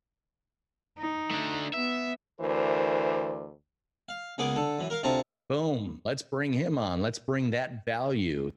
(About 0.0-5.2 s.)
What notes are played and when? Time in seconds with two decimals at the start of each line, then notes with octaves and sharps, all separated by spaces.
0.98 D#4
1.31 A3 D4
1.73 B3 E5
2.41 D2 E3 A#4 C5 D5
4.09 F5
4.38 C#2 A#3 B3 G#4 D6
4.56 D3 A4
4.79 F#2 E3
4.90 A#4 F5
5.03 D2 C3 C4 F4 A5 A#5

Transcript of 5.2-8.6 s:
Boom, let's bring him on. Let's bring that value.